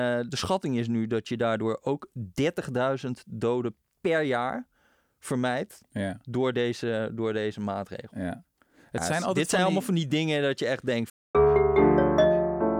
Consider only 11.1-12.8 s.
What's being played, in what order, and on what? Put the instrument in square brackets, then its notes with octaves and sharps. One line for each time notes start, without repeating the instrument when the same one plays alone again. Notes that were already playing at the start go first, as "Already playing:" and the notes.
[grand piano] D2 [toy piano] G#4
[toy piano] G4
[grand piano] D3 F3 A3 [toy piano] G4
[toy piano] C#5
[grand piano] F3 [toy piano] D#5
[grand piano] A3 C#4 E4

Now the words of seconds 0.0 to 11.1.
de schatting is nu dat je daardoor ook 30.000 doden per jaar vermijdt Ja, door deze, door deze maatregel. ja. Het Ja, zijn s- altijd dit zijn allemaal van die dingen dat je echt denkt